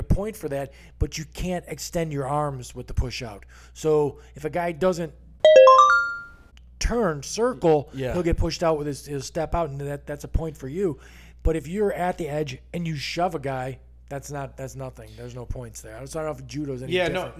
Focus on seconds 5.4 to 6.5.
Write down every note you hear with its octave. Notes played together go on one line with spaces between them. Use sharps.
D#5
C5
C6
D6
F6